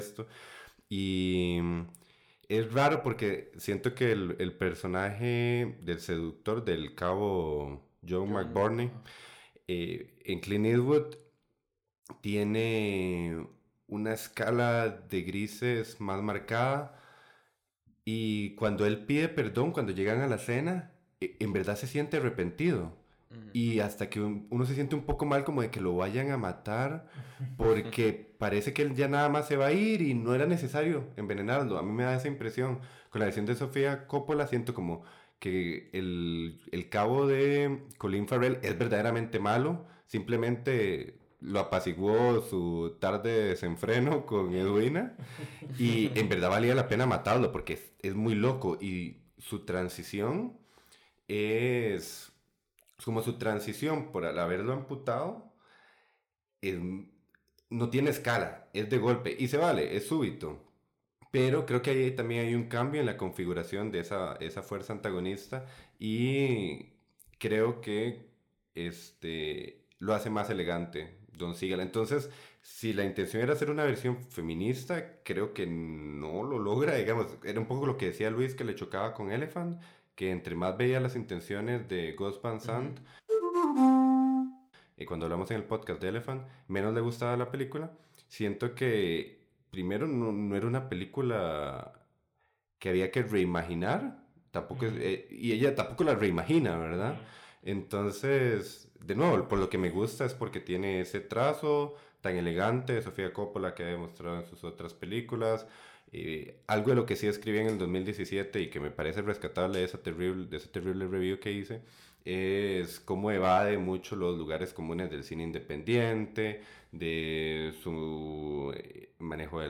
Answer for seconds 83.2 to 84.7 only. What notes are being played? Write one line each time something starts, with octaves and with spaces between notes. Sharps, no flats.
A4
F4
F4
D4
C4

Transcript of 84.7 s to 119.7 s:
y cuando hablamos en el podcast de Elephant, menos le gustaba la película. Siento que primero no, era una película que había que reimaginar, tampoco eh, y ella tampoco la reimagina, ¿verdad? Entonces, de nuevo, por lo que me gusta es porque tiene ese trazo tan elegante de Sofía Coppola que ha demostrado en sus otras películas. Eh, algo de lo que sí escribí en el 2017 y que me parece rescatable de esa terrible, de ese terrible review que hice es cómo evade mucho los lugares comunes del cine independiente, de su eh, manejo de